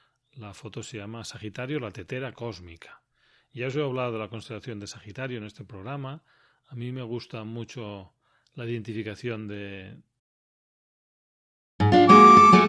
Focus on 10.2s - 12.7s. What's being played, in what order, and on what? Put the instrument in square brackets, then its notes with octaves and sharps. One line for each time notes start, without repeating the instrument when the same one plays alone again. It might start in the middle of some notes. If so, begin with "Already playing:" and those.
[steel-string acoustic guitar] G#2
D4 F4
[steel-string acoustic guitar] G#3 A#3 F#4 [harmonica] D6
[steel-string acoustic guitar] A4
G#3 A3 F#4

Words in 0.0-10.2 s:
la foto se llama Sagitario, la tetera cósmica. Ya os he hablado de la constelación de Sagitario en este programa, A mí me gusta mucho la identificación de,